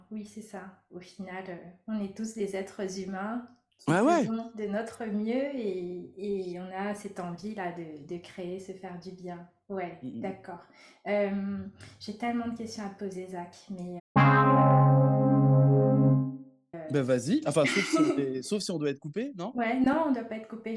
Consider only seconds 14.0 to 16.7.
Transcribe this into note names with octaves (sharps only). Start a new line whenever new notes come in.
C#3 G#3 C4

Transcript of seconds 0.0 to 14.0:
Oui, c'est ça. Au final, euh, on est tous des êtres humains qui Ouais, de notre mieux et, et on a cette envie-là de, de créer, se faire du bien. Ouais, Mm, mm. d'accord. Euh, j'ai tellement de questions à te poser, Zach, mais...